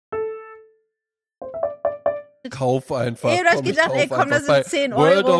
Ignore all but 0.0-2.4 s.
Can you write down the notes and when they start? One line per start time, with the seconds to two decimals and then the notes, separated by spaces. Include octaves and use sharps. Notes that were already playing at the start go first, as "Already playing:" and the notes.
0.12 A4
1.42 C5
1.54 E5
1.63 D5
1.85 D5
2.06 D5